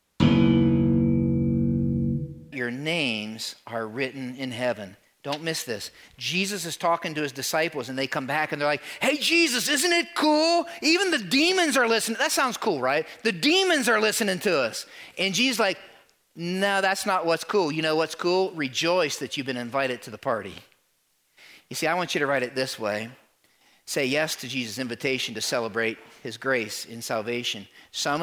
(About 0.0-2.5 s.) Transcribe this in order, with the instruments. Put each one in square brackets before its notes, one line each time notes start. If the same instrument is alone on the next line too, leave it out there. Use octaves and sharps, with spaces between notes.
[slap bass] F#1 D#2 E3 B3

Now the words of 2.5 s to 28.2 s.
your names are written in heaven. Don't miss this. Jesus is talking to his disciples, and they come back and they're like, Hey, Jesus, isn't it cool? Even the demons are listening. That sounds cool, right? The demons are listening to us. And Jesus, like, no, that's not what's cool. You know what's cool? Rejoice that you've been invited to the party. You see, I want you to write it this way say yes to Jesus' invitation to celebrate his grace in salvation. Some